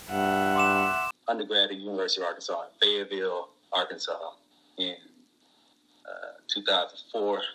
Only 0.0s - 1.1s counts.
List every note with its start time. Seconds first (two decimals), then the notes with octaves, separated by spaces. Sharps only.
0.11 G2 E5 F#5
0.56 C6 D6 E7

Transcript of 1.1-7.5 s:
undergrad at University of Arkansas in Fayetteville, Arkansas in uh, 2004.